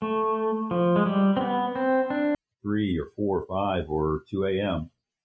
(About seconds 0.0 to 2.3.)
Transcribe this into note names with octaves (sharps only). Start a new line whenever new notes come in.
A3
F3
G#3
G3
C4
B3
C4
D4